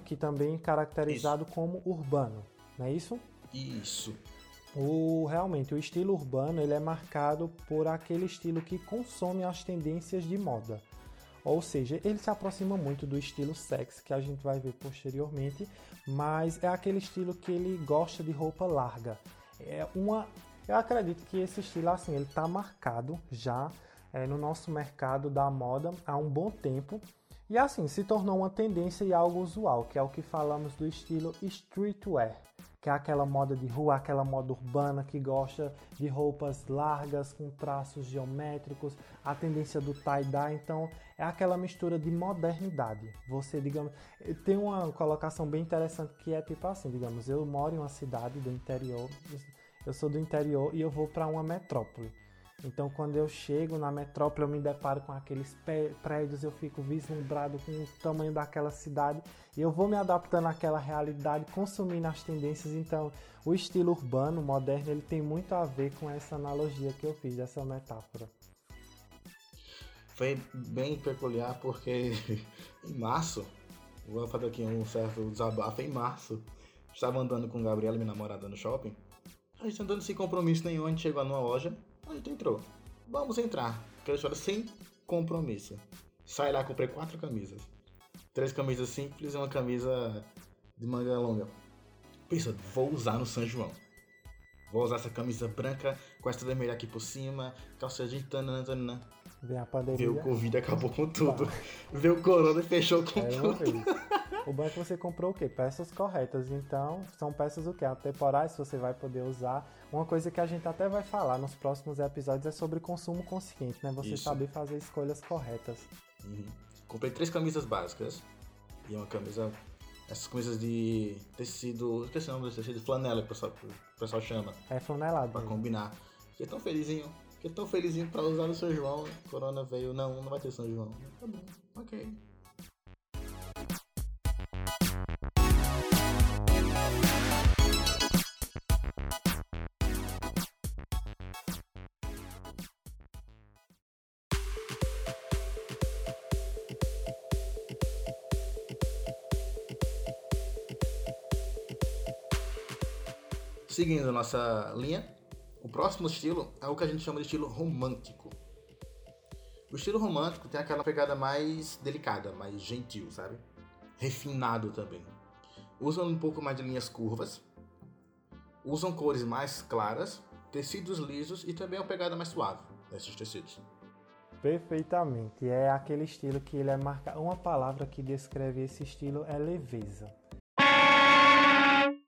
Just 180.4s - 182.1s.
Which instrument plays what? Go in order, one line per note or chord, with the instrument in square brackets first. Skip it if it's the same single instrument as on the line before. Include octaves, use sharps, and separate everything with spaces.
[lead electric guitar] C#4 D4 [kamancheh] C#6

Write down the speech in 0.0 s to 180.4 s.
Que também é caracterizado isso. como urbano, não é isso? Isso. O, realmente, o estilo urbano ele é marcado por aquele estilo que consome as tendências de moda. Ou seja, ele se aproxima muito do estilo sexy que a gente vai ver posteriormente, mas é aquele estilo que ele gosta de roupa larga. É uma, eu acredito que esse estilo assim ele está marcado já é, no nosso mercado da moda há um bom tempo e assim se tornou uma tendência e algo usual, que é o que falamos do estilo streetwear que é aquela moda de rua, aquela moda urbana que gosta de roupas largas com traços geométricos, a tendência do tie-dye, então é aquela mistura de modernidade. Você, digamos, tem uma colocação bem interessante que é tipo assim, digamos, eu moro em uma cidade do interior, eu sou do interior e eu vou para uma metrópole. Então, quando eu chego na metrópole, eu me deparo com aqueles prédios, eu fico vislumbrado com o tamanho daquela cidade e eu vou me adaptando àquela realidade, consumindo as tendências. Então, o estilo urbano, moderno, ele tem muito a ver com essa analogia que eu fiz, essa metáfora. Foi bem peculiar porque em março, vou fazer aqui um certo desabafo, em março, estava andando com Gabriela, minha namorada, no shopping. A gente andando sem compromisso nenhum, a gente chegou numa loja a gente entrou. Vamos entrar. Aquela história sem compromisso. Sai lá, comprei quatro camisas. Três camisas simples e uma camisa de manga longa. Pensa, vou usar no São João. Vou usar essa camisa branca com essa vermelha aqui por cima, calça de tananana. Vem a pandemia. Veio o Covid acabou com tudo. Veio o Corona e fechou com É tudo. O bom é que você comprou o quê? Peças corretas. Então, são peças o quê? Atemporais, você vai poder usar. Uma coisa que a gente até vai falar nos próximos episódios é sobre consumo consciente, né? Você Isso. saber fazer escolhas corretas. Uhum. Comprei três camisas básicas e uma camisa. Essas camisas de tecido. Esqueci o nome desse tecido, flanela que o pessoal, o pessoal chama. É flanelado. Pra combinar. Fiquei tão felizinho. Fiquei tão felizinho pra usar no São João. Corona veio. Não, não vai ter São João. Tá bom, ok. Seguindo nossa linha, o próximo estilo é o que a gente chama de estilo romântico. O estilo romântico tem aquela pegada mais delicada, mais gentil, sabe? Refinado também. Usam um pouco mais de linhas curvas, usam cores mais claras, tecidos lisos e também uma pegada mais suave desses tecidos. Perfeitamente. É aquele estilo que ele é marcado. Uma palavra que descreve esse estilo é leveza.